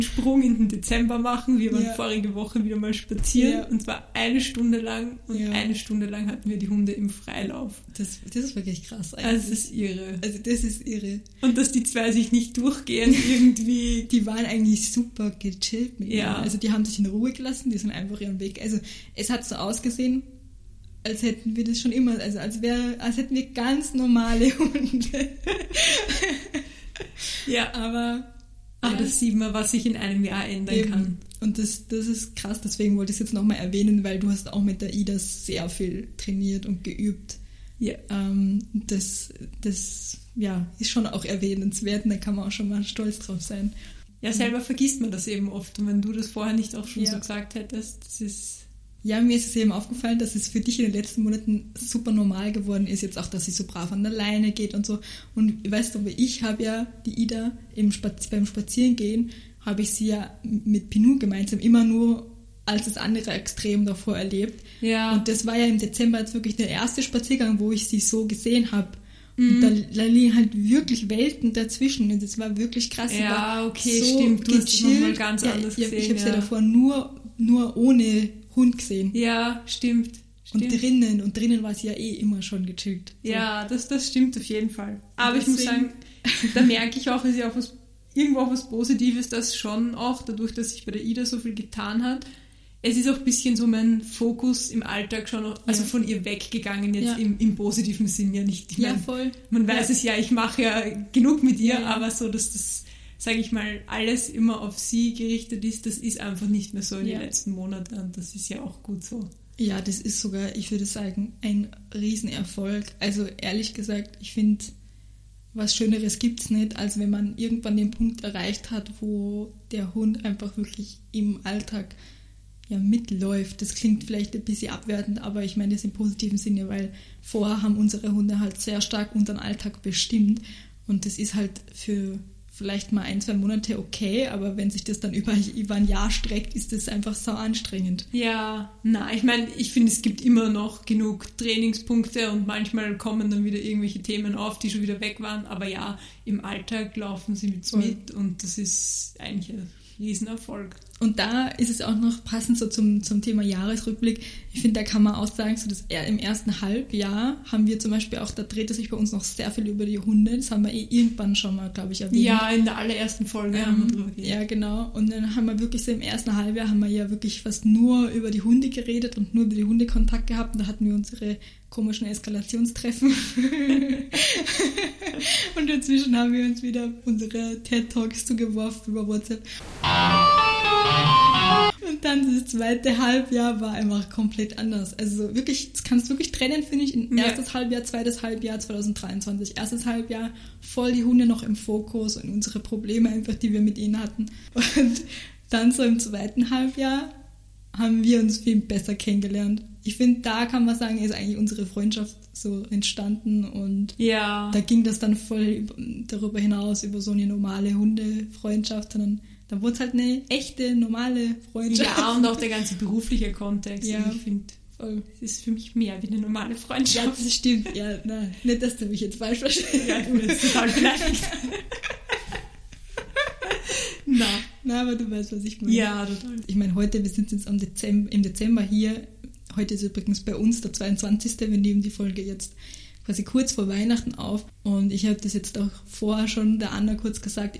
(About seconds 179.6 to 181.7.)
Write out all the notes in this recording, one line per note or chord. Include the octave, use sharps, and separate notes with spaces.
F2
D5
A4
G#4
D3
C4
F#3
G#4